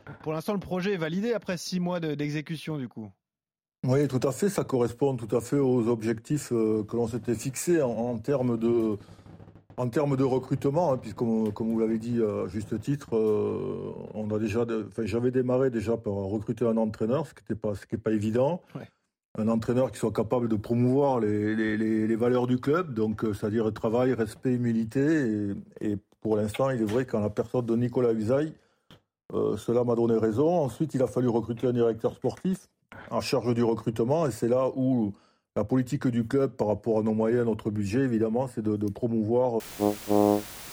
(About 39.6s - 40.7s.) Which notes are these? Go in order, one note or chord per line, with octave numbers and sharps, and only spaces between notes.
G#2
G#2